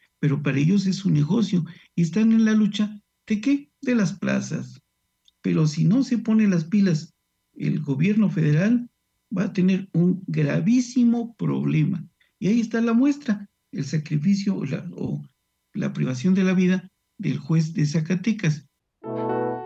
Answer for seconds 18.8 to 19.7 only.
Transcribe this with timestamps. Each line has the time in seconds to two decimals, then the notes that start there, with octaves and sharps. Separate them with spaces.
19.04 B2 A3 E4 A4
19.18 A4
19.29 F#4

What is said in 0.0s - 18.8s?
pero para ellos es un negocio y están en la lucha de qué? De las plazas. Pero si no se pone las pilas el gobierno federal, va a tener un gravísimo problema. Y ahí está la muestra, el sacrificio o la, privación de la vida del juez de Zacatecas.